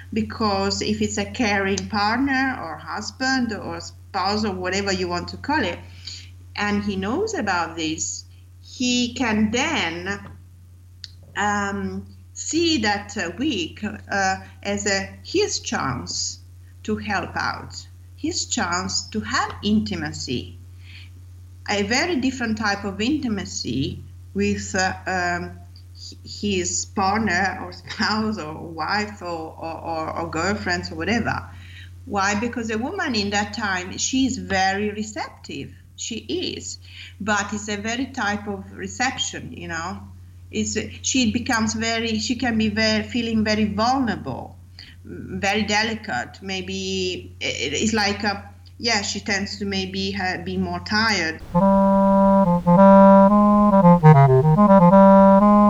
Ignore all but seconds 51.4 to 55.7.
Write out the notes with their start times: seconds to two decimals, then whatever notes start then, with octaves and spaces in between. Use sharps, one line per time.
51.55 F3
51.61 G3
52.45 F3
52.66 F3
52.77 G3
53.29 G#3
53.72 G3
53.82 F3
54.04 D#3
54.14 C#3
54.28 C3
54.42 D#3
54.57 G#3
54.68 G3
54.80 F3
54.91 G3
55.41 G#3